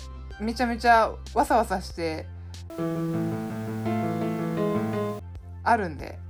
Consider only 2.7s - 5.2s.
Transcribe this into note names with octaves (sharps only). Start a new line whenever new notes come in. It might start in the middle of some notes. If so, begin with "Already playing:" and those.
Already playing: E4
E3
E3
A2
A2
A2
A2
A3 F4
E3
A3
E3
G#3
A2
G#3